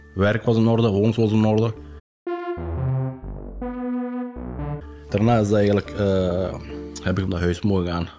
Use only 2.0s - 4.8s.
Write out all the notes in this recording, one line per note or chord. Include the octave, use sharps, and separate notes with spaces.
F4
E2
C3
G1
B3
B1
D3